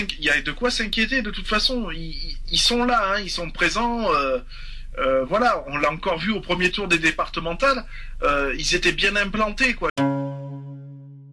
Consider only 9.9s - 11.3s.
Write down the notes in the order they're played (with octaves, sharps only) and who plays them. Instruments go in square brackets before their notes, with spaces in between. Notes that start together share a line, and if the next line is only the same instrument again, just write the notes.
[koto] C#3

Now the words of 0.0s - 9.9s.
y a de quoi s'inquiéter de toute façon. Ils, ils sont là, hein, ils sont présents. euh, euh, voilà, on l'a encore vu au premier tour des départementales. euh, ils étaient bien implantés, quoi.